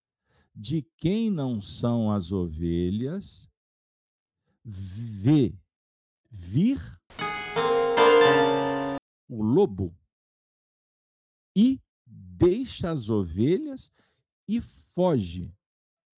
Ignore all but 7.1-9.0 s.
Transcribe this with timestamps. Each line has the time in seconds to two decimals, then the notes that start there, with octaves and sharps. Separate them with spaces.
7.19 G#4 F#5
7.56 A#3 C4
7.97 A#3 B3 D4 A#4 C5
8.21 C#3 A5